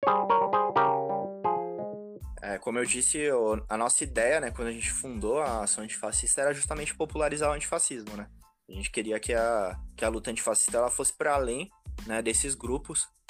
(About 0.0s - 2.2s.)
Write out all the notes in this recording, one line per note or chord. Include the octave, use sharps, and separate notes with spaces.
C#5
G3 G#4 C5
A#4 C#5
G3
G#4 C5
C#3 G4 A#4
G3
F3 G#4 C5
G#3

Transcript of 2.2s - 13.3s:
É, como eu disse, a nossa ideia, né, quando a gente fundou a ação antifascista, era justamente popularizar o antifascismo, né? A gente queria que a, que a luta antifascista ela fosse para além né, desses grupos